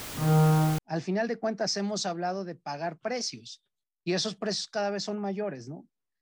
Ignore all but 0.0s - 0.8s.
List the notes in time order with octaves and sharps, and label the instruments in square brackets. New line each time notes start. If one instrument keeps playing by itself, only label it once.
[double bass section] D#3